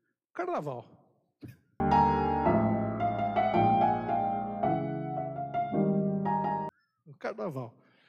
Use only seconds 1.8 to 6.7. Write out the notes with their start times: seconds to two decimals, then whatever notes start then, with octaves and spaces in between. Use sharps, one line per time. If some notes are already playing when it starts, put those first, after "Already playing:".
Already playing: D#2 D3 G3
1.91 G#5 A#5
2.45 A1 G#2 F3 E5
3.00 F5
3.19 F5
3.36 E5 F#5
3.54 A#1 G#2 F3 F5 G5
3.81 F#5 G#5
4.09 F5 G5
4.63 C#2 C#3 E3 E5 F#5
5.17 E5
5.36 F5
5.54 F5
5.71 G#1 G#2 D#3 G3
6.25 G#5 A#5
6.44 G#5 A#5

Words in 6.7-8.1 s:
carnaval.